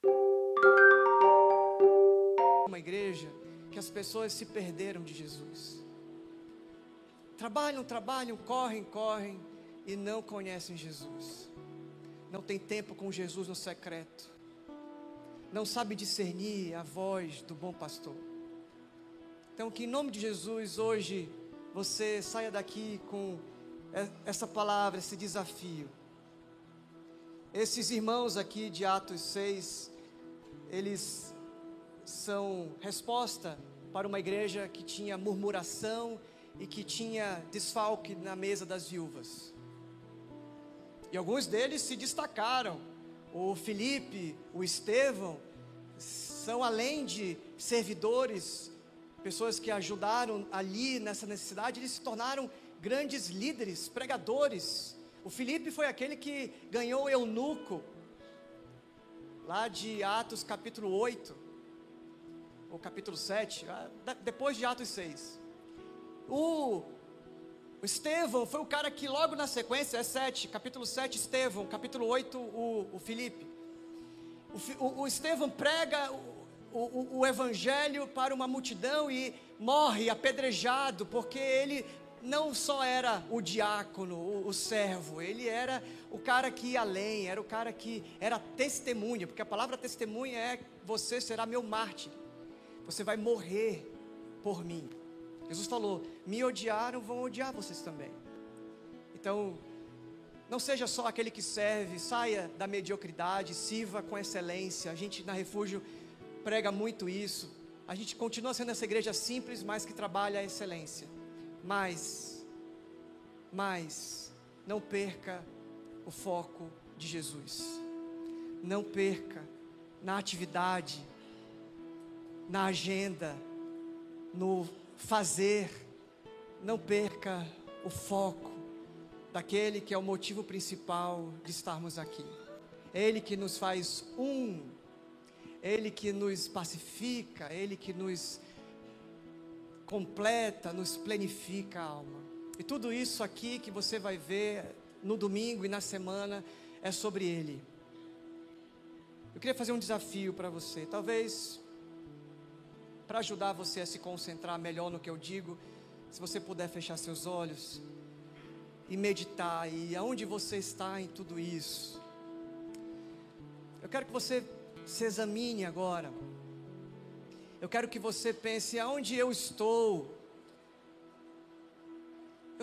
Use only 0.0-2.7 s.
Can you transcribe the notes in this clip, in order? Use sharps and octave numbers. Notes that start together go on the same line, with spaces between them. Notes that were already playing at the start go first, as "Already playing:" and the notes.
G4 C5 G5
D6
G4 C5 G5 F6
G6
D6
A#5
G4 D5 G5 A#5
G5
G4 D5 G5
C5 F5 A#5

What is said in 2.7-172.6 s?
uma igreja que as pessoas se perderam de Jesus. Trabalham, trabalham, correm, correm e não conhecem Jesus. Não tem tempo com Jesus no secreto. Não sabe discernir a voz do bom pastor. Então, que em nome de Jesus hoje você saia daqui com essa palavra, esse desafio. Esses irmãos aqui de Atos 6, eles são resposta para uma igreja que tinha murmuração e que tinha desfalque na mesa das viúvas. E alguns deles se destacaram. O Felipe, o Estevão, são além de servidores pessoas que ajudaram ali nessa necessidade, eles se tornaram grandes líderes, pregadores. O Filipe foi aquele que ganhou o eunuco, lá de Atos capítulo 8, ou capítulo 7, ah, depois de Atos 6. O, Estevão foi o cara que logo na sequência, é 7, capítulo 7, Estevão, capítulo 8, o, o. O, o, o Estevão prega o, o, o evangelho para uma multidão e morre apedrejado, porque ele não só era o diácono, o, o, servo, ele era o cara que ia além, era o cara que era testemunha, porque a palavra testemunha é: você será meu mártir, você vai morrer por mim. Jesus falou: me odiaram, vão odiar vocês também. Então, não seja só aquele que serve, saia da mediocridade, sirva com excelência. A gente na refúgio prega muito isso. A gente continua sendo essa igreja simples, mas que trabalha a excelência. Mas, mas, não perca o foco de Jesus. Não perca na atividade, na agenda, no fazer. Não perca o foco daquele que é o motivo principal de estarmos aqui. É Ele que nos faz um ele que nos pacifica, Ele que nos completa, nos plenifica a alma. E tudo isso aqui que você vai ver no domingo e na semana é sobre Ele. Eu queria fazer um desafio para você, talvez para ajudar você a se concentrar melhor no que eu digo, se você puder fechar seus olhos. e meditar e aonde você está em tudo isso. Eu quero que você se examine agora. Eu quero que você pense aonde eu estou. Eu